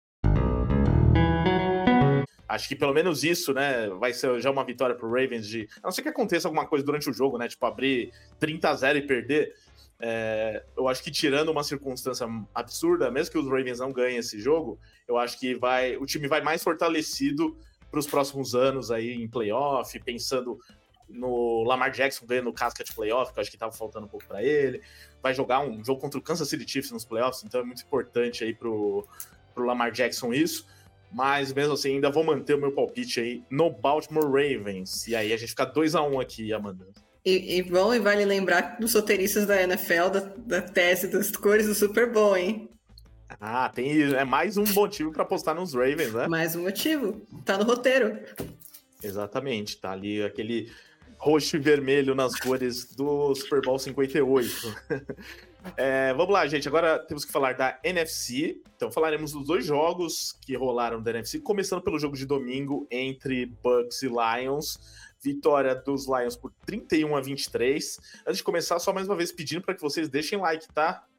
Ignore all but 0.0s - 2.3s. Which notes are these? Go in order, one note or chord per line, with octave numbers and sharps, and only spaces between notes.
G1
B1
C#2
D#1
E3
F#3
F#3
B3
C#3